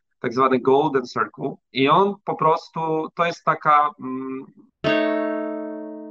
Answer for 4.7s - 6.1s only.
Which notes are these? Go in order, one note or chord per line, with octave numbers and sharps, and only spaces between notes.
A3 D#4 C#5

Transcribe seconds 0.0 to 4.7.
tak zwany Golden Circle. I on po prostu to jest taka,